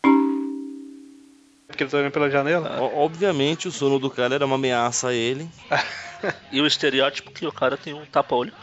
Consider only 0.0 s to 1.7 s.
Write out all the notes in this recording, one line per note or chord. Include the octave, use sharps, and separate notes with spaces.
C#4 D#4 G4 A#5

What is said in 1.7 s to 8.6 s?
Porque ele tá olhando pela janela. O- Obviamente o sono do cara era uma ameaça a ele. E o estereótipo que o cara tem um tapa-olho.